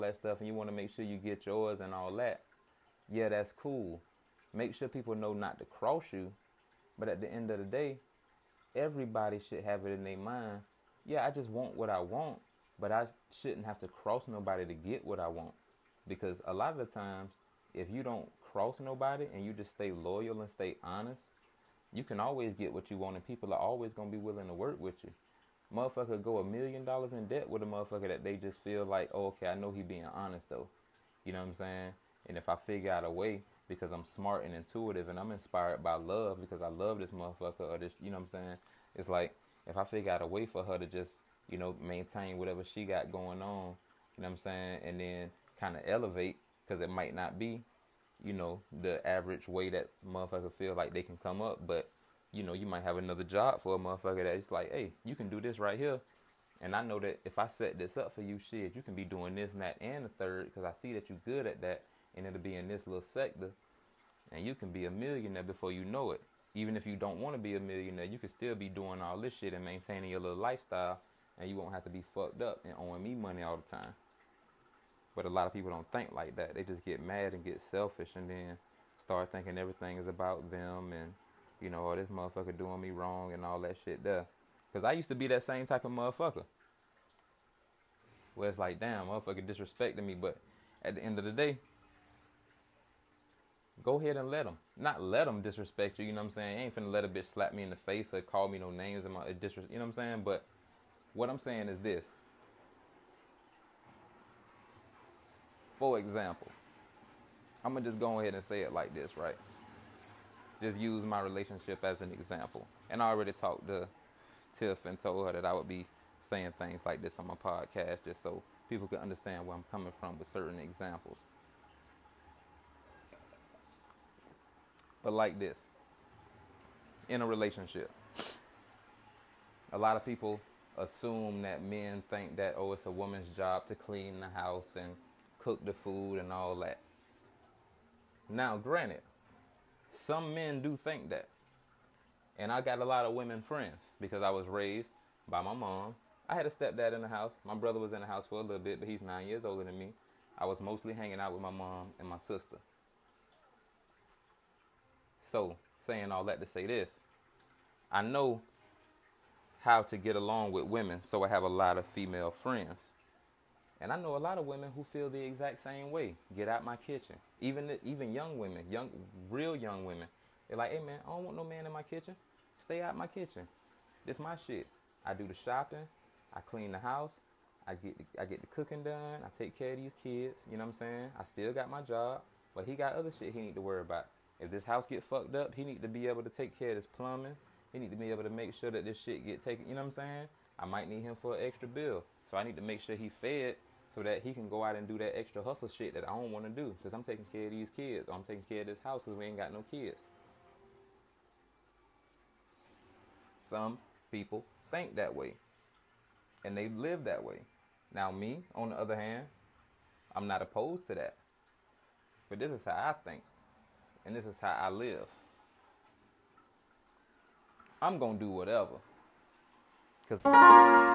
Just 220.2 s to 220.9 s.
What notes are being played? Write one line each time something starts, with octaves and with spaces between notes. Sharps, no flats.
C#4
A#4
F4
A#3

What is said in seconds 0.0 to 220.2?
that stuff, and you want to make sure you get yours and all that. Yeah, that's cool. Make sure people know not to cross you. But at the end of the day, everybody should have it in their mind. Yeah, I just want what I want, but I shouldn't have to cross nobody to get what I want. Because a lot of the times, if you don't cross nobody and you just stay loyal and stay honest, you can always get what you want, and people are always going to be willing to work with you motherfucker go a million dollars in debt with a motherfucker that they just feel like, oh, okay, I know he being honest though. You know what I'm saying? And if I figure out a way because I'm smart and intuitive and I'm inspired by love because I love this motherfucker or this, you know what I'm saying? It's like if I figure out a way for her to just, you know, maintain whatever she got going on, you know what I'm saying? And then kind of elevate because it might not be, you know, the average way that motherfuckers feel like they can come up, but you know, you might have another job for a motherfucker that's like, hey, you can do this right here. And I know that if I set this up for you, shit, you can be doing this and that and the third because I see that you're good at that and it'll be in this little sector. And you can be a millionaire before you know it. Even if you don't want to be a millionaire, you can still be doing all this shit and maintaining your little lifestyle and you won't have to be fucked up and owing me money all the time. But a lot of people don't think like that. They just get mad and get selfish and then start thinking everything is about them and you know, oh, this motherfucker doing me wrong and all that shit there. Because I used to be that same type of motherfucker. Where it's like, damn, motherfucker disrespecting me. But at the end of the day, go ahead and let them. Not let them disrespect you, you know what I'm saying? ain't finna let a bitch slap me in the face or call me no names and my uh, disrespect, you know what I'm saying? But what I'm saying is this. For example, I'm gonna just go ahead and say it like this, right? just use my relationship as an example. And I already talked to Tiff and told her that I would be saying things like this on my podcast just so people can understand where I'm coming from with certain examples. But like this, in a relationship, a lot of people assume that men think that, oh, it's a woman's job to clean the house and cook the food and all that. Now, granted, some men do think that. And I got a lot of women friends because I was raised by my mom. I had a stepdad in the house. My brother was in the house for a little bit, but he's nine years older than me. I was mostly hanging out with my mom and my sister. So, saying all that to say this, I know how to get along with women, so I have a lot of female friends. And I know a lot of women who feel the exact same way. Get out my kitchen. Even even young women, young real young women. They're like, hey man, I don't want no man in my kitchen. Stay out my kitchen. This my shit. I do the shopping. I clean the house. I get the, I get the cooking done. I take care of these kids. You know what I'm saying? I still got my job, but he got other shit he need to worry about. If this house get fucked up, he need to be able to take care of this plumbing. He need to be able to make sure that this shit get taken. You know what I'm saying? I might need him for an extra bill, so I need to make sure he fed so that he can go out and do that extra hustle shit that I don't want to do because I'm taking care of these kids or I'm taking care of this house because we ain't got no kids. Some people think that way and they live that way. Now, me, on the other hand, I'm not opposed to that. But this is how I think and this is how I live. I'm going to do whatever because